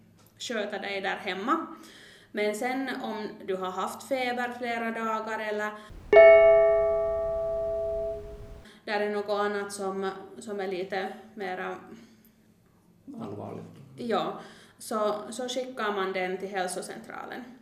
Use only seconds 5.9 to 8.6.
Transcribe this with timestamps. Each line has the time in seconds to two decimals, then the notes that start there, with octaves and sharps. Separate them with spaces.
6.13 G#4 E5